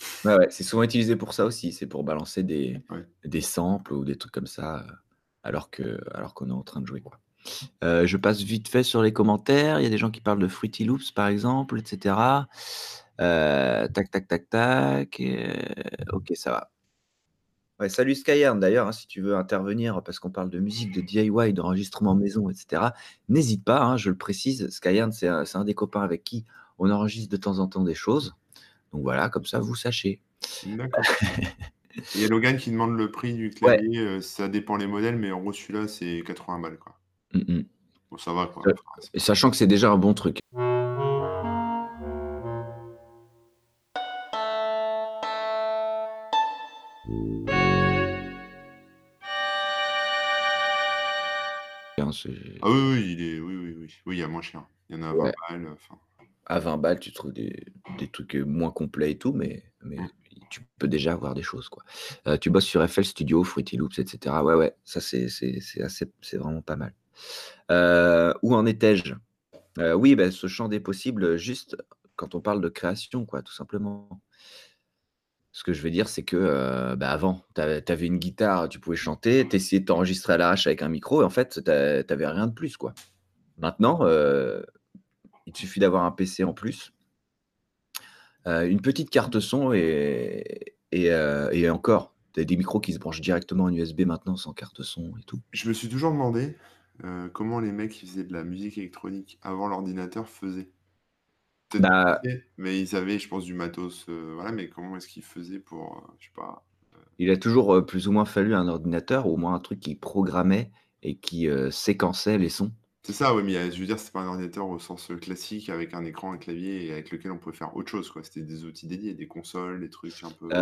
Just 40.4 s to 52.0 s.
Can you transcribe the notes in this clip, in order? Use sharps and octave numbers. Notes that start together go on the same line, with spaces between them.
B2
C#3
F#2
A#3
D2
A#2
F#5
A3
A3
A5
A1
F#1 F#4 C#5
D5 G5 F#6 A#6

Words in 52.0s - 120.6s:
Hein, ah oui, oui, il est... oui, oui, oui. Oui, il y a moins cher. Il y en a à 20 balles. À 20 balles, tu trouves des, des, trucs moins complets et tout, mais, mais tu peux déjà avoir des choses. Quoi. Euh, tu bosses sur FL Studio, Fruity Loops, etc. Ouais, ouais, ça c'est vraiment pas mal. Euh, où en étais-je? Euh, Oui, ben, ce champ des possibles, juste quand on parle de création, quoi, tout simplement. Ce que je veux dire, c'est que bah, avant, tu avais une guitare, tu pouvais chanter, tu essayais de t'enregistrer à l'arrache avec un micro, et en fait, tu n'avais rien de plus. quoi. Maintenant, il te suffit d'avoir un PC en plus, euh, une petite carte son, et, et, encore, tu as des micros qui se branchent directement en USB maintenant, sans carte son et tout. Je me suis toujours demandé comment les mecs qui faisaient de la musique électronique avant l'ordinateur faisaient. Bah, mais ils avaient, je pense, du matos. Euh, voilà, mais comment est-ce qu'ils faisaient pour, euh, je sais pas. Euh, il a toujours plus ou moins fallu un ordinateur, ou au moins un truc qui programmait et qui séquençait les sons. C'est ça, oui, mais je veux dire, c'est pas un ordinateur au sens classique avec un écran, un clavier et avec lequel on pouvait faire autre chose, quoi. C'était des outils dédiés, des consoles, des trucs un peu.